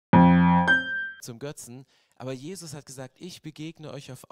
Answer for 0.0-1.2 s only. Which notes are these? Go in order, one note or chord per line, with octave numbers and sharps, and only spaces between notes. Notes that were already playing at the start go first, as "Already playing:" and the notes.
F2
G6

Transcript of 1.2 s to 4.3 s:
zum Götzen. Aber Jesus hat gesagt, ich begegne euch auf